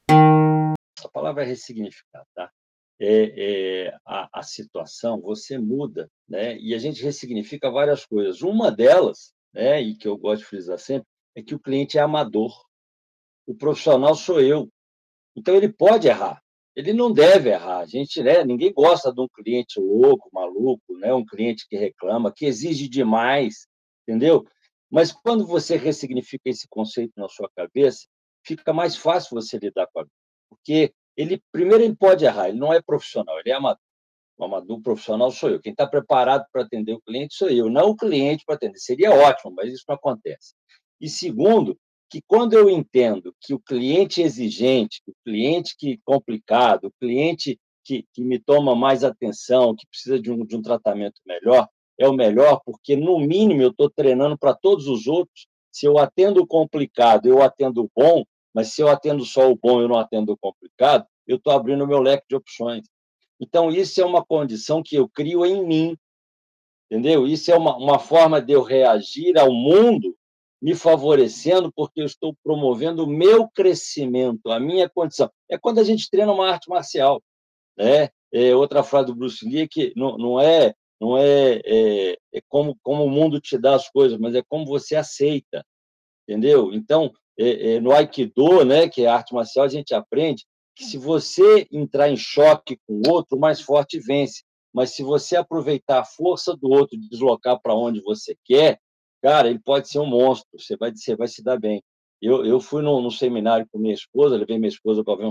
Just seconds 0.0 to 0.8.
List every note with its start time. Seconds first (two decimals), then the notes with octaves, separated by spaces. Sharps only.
0.09 D#3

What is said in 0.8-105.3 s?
a palavra é ressignificar, tá? É, é, a, a, situação, você muda, né? E a gente ressignifica várias coisas. Uma delas, né, e que eu gosto de frisar sempre, é que o cliente é amador. O profissional sou eu. Então ele pode errar. Ele não deve errar. A gente, né, ninguém gosta de um cliente louco, maluco, né, um cliente que reclama, que exige demais, entendeu? Mas quando você ressignifica esse conceito na sua cabeça, fica mais fácil você lidar com a porque ele primeiro ele pode errar, ele não é profissional, ele é amador. O amador profissional sou eu. Quem está preparado para atender o cliente sou eu, não o cliente para atender. Seria ótimo, mas isso não acontece. E segundo, que quando eu entendo que o cliente exigente, o cliente que complicado, o cliente que, que me toma mais atenção, que precisa de um, de um tratamento melhor, é o melhor, porque no mínimo eu estou treinando para todos os outros. Se eu atendo o complicado, eu atendo o bom, mas se eu atendo só o bom e eu não atendo o complicado, eu estou abrindo o meu leque de opções. Então, isso é uma condição que eu crio em mim, entendeu? Isso é uma, uma forma de eu reagir ao mundo me favorecendo porque eu estou promovendo o meu crescimento, a minha condição. É quando a gente treina uma arte marcial, né? É outra frase do Bruce Lee que não, não é não é, é, é como, como o mundo te dá as coisas, mas é como você aceita, entendeu? Então, é, é, no Aikido, né, que é arte marcial, a gente aprende que se você entrar em choque com o outro, o mais forte vence. Mas se você aproveitar a força do outro e deslocar para onde você quer, cara, ele pode ser um monstro, você vai, você vai se dar bem. Eu, eu fui num, num seminário com minha esposa, levei minha esposa para ver um